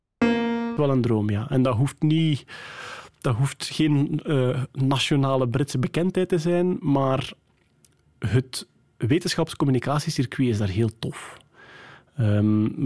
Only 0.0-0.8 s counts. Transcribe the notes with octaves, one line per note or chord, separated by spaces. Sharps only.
A#3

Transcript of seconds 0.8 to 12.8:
wel een droom, ja. En dat hoeft niet... Dat hoeft geen eh, nationale Britse bekendheid te zijn, maar het wetenschapscommunicatiecircuit is daar heel tof. Ehm,